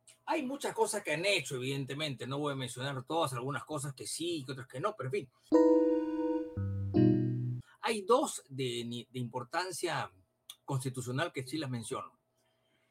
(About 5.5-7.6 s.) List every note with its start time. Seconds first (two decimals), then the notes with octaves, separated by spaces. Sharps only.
5.52 D#4 E4 B4 A#5
6.57 G2
6.94 B2 G3 D#4 F4
7.14 B2